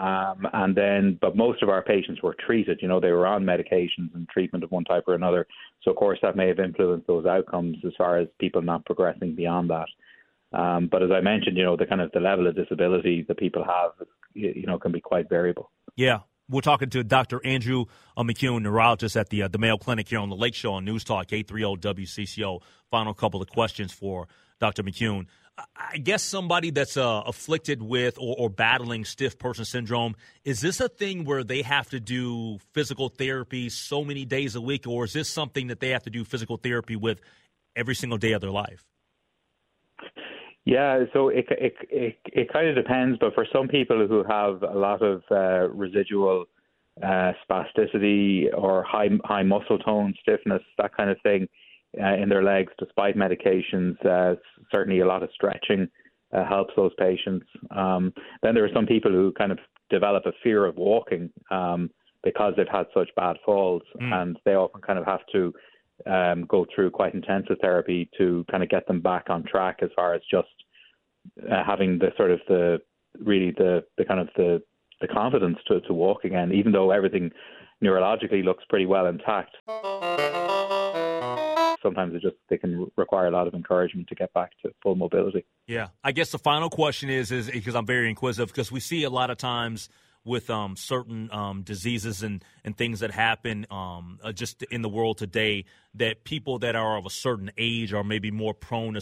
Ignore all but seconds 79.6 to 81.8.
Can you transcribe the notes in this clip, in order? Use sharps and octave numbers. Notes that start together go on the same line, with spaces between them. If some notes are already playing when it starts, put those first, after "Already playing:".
A3
G3
F3
D3
F3
G3
G3
E3
B2
D#4
E4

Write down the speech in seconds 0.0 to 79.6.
Um, and then, but most of our patients were treated. You know, they were on medications and treatment of one type or another. So, of course, that may have influenced those outcomes as far as people not progressing beyond that. Um, but as I mentioned, you know, the kind of the level of disability that people have, you know, can be quite variable. Yeah, we're talking to Dr. Andrew uh, neurologist at the uh, the Mayo Clinic here on the Lake Show on News Talk 830 WCCO. Final couple of questions for Dr. McKeon. I guess somebody that's uh, afflicted with or, or, battling stiff person syndrome, is this a thing where they have to do physical therapy so many days a week, or is this something that they have to do physical therapy with every single day of their life? Yeah, so it it it, it kind of depends, but for some people who have a lot of uh, residual uh, spasticity or high high muscle tone, stiffness, that kind of thing uh, in their legs, despite medications. Uh, certainly, a lot of stretching uh, helps those patients. Um, then there are some people who kind of develop a fear of walking um, because they've had such bad falls, mm. and they often kind of have to um, go through quite intensive therapy to kind of get them back on track as far as just uh, having the sort of the really the the kind of the the confidence to to walk again, even though everything neurologically looks pretty well intact.